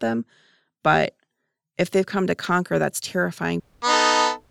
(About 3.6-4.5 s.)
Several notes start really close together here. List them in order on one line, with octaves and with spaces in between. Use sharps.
B3 D#4 A4